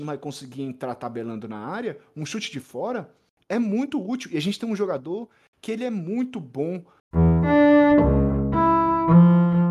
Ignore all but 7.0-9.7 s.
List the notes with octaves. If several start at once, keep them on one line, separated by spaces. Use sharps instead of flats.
E2
D4
C#2
E4
F3